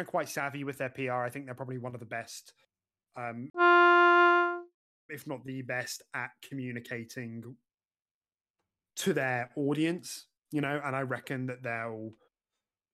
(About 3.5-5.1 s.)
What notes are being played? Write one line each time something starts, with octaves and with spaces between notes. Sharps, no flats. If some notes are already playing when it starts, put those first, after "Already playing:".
F4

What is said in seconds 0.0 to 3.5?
are quite savvy with their PR. I think they're probably one of the best, um,